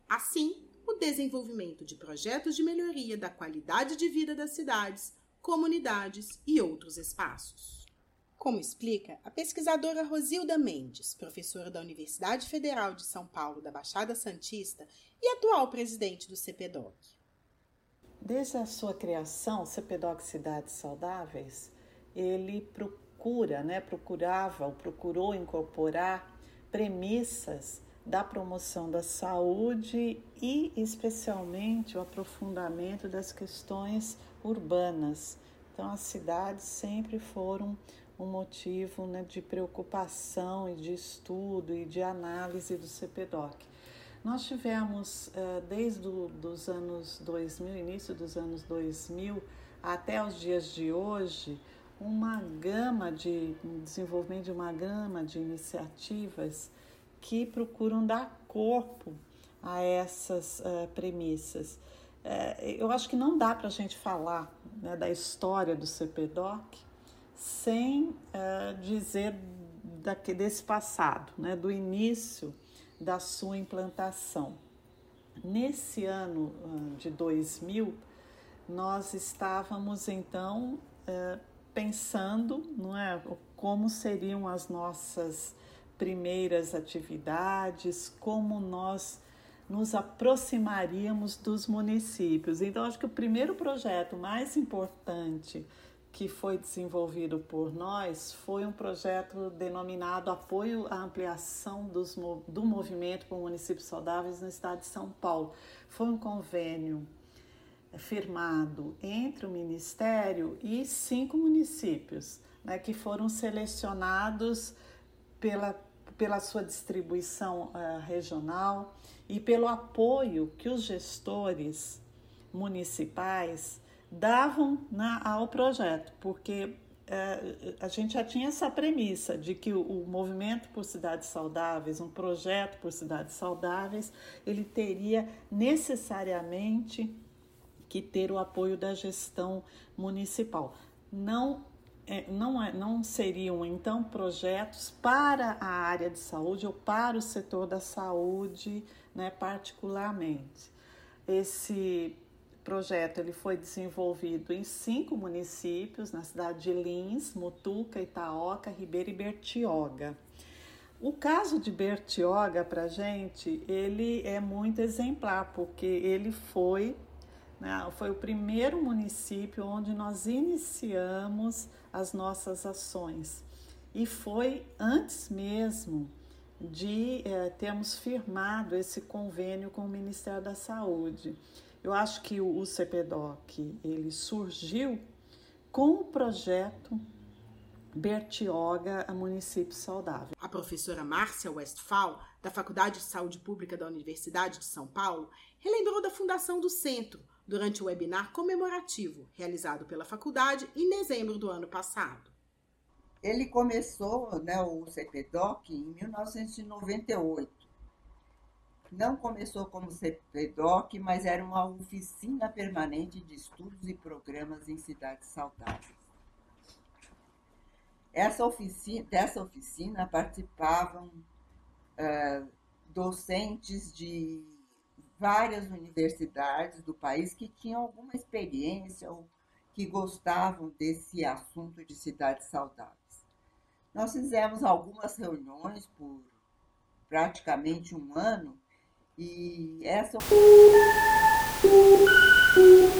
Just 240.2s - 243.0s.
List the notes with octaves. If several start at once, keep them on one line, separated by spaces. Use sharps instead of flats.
G#4
A5
G4
F#6
F#4